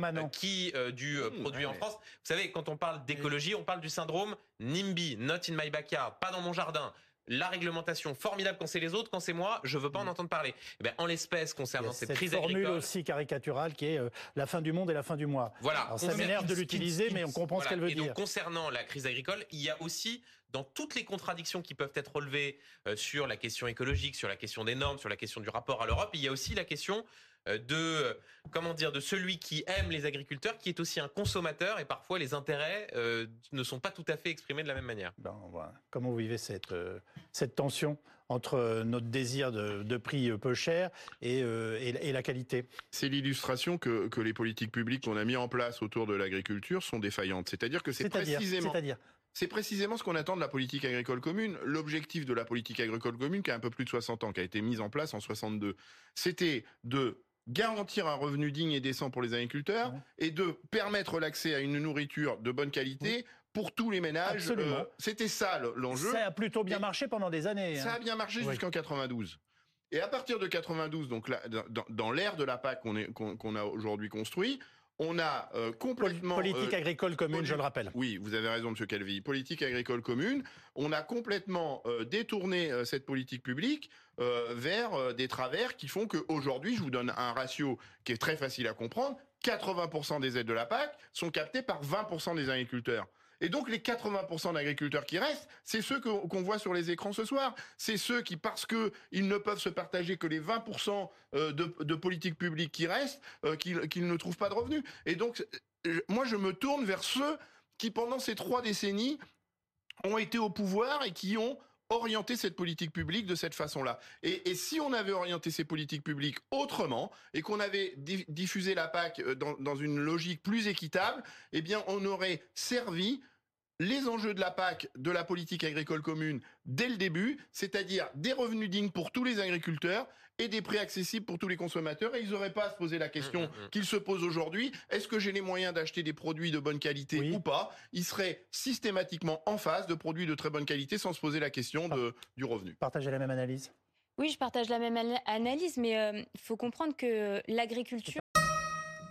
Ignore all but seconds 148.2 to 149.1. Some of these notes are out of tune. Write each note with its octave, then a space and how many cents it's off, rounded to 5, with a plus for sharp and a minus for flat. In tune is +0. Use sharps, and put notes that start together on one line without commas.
D#5 +15 D#6 +35